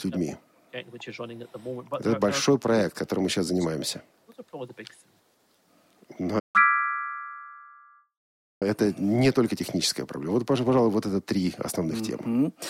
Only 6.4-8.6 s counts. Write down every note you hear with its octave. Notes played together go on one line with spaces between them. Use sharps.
D6 E6 F6 G#6 B6 D7